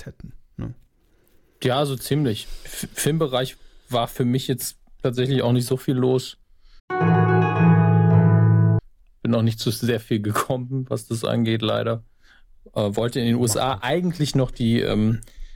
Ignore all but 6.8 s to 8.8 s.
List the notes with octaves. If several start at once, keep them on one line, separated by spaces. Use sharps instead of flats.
F#4
A2 E3 G#4
F#4
G#4
F#4
G#4
A2 E3 G#4
A2 E3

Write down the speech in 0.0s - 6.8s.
hätten. Ne? Ja, so ziemlich. F Filmbereich war für mich jetzt tatsächlich auch nicht so viel los.